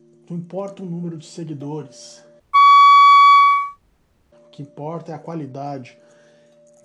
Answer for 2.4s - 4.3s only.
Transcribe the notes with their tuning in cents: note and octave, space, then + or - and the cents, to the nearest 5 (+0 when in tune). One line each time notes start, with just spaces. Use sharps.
C#6 +35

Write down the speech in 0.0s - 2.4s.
não importa o número de seguidores,